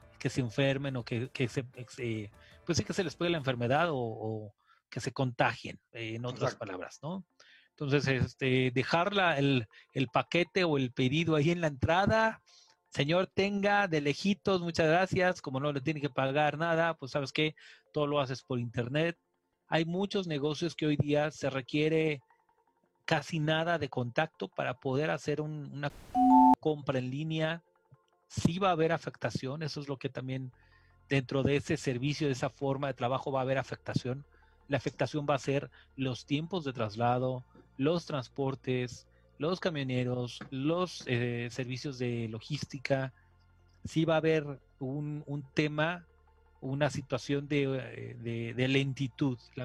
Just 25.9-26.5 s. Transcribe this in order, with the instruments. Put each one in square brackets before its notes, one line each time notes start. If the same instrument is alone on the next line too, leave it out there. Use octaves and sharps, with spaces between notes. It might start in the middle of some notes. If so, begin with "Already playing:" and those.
[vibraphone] C4 F#5
A5
C4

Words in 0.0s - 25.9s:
que se enfermen o que, se, pues sí que se les pegue la enfermedad o, que se contagien, en otras palabras, ¿no? Entonces, este, dejarla el, el paquete o el pedido ahí en la entrada, señor, tenga de lejitos, muchas gracias, como no le tiene que pagar nada, pues sabes que todo lo haces por internet. Hay muchos negocios que hoy día se requiere casi nada de contacto para poder hacer una